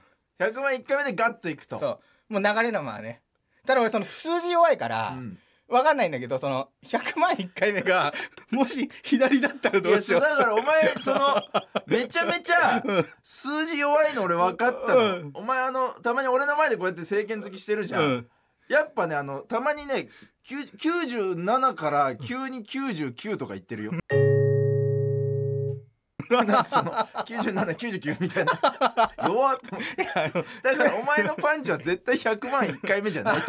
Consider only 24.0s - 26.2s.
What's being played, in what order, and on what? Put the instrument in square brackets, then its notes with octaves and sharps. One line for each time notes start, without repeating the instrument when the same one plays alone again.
[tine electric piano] A2 C#3 G#4 C#5 A#6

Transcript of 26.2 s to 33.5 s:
なんかその、97、99みたいな。弱っと思って。だからお前のパンチは絶対100万1回目じゃない。